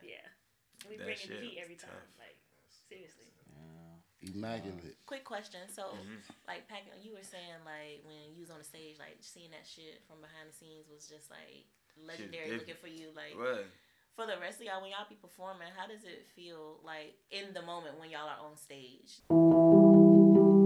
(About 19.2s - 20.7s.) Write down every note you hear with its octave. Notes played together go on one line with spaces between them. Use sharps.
E3
E3
G3
E3
G3
G3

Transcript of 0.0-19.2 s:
yeah, we That bringing the heat was every time. tough. Like seriously. Yeah. Immaculate. Quick question. So, Mhm. like, Pakk, you were saying like when you was on the stage, like seeing that shit from behind the scenes was just like legendary different. looking for you. Like What? For the rest of y'all, when y'all be performing, how does it feel like in the moment when y'all are on stage?